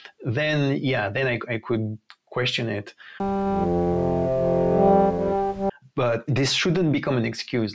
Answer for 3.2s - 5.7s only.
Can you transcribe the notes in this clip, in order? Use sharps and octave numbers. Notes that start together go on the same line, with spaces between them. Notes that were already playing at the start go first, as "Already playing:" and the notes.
Already playing: G3
F2
C3
F2
G3
G3
G3